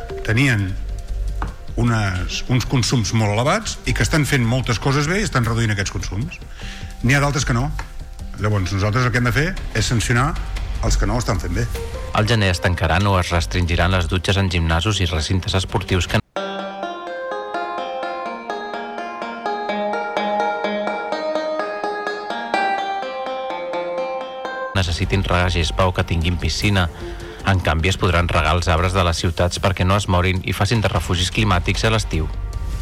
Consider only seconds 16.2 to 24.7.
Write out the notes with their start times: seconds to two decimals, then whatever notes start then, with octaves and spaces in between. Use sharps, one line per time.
16.36 G3
16.59 G3
16.83 F4
17.07 C5
17.31 G#4
17.54 F4
17.78 C4
18.03 F4
18.26 A#3
18.50 G#4
18.74 A#3
18.98 F4
19.22 A#3
19.46 G#4
19.69 G#3
19.93 A#4
20.17 G#3
20.40 A#4
20.64 G#3
20.87 A#4
21.12 D#4
21.35 D#4
21.59 G#4
21.84 G#4
22.07 G#4
22.30 A#3
22.54 G4
22.78 G4
23.02 C4
23.26 C4
23.50 F3
23.73 F3
23.98 C4
24.21 C4
24.45 C5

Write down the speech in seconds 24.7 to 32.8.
necessitin regar gespa o que tinguin piscina. En canvi, es podran regar els arbres de les ciutats perquè no es morin i facin de refugis climàtics a l'estiu.